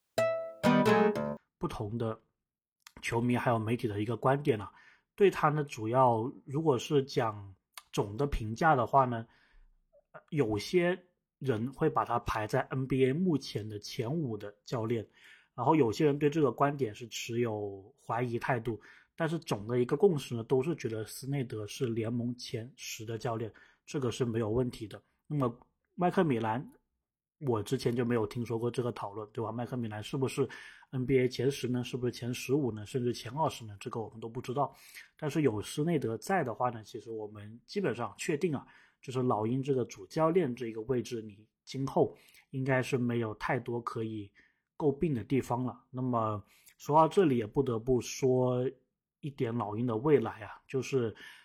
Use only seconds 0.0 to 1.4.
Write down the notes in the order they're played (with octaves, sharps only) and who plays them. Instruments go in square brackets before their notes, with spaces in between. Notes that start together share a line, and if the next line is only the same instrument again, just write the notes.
[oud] E5
D#3 G3 B3
F#3 G#3 A3
D2